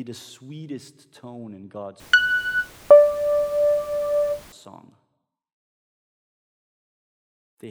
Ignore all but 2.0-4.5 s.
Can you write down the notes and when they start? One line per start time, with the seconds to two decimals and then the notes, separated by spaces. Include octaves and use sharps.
2.13 F#6
2.91 D5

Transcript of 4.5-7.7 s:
song, they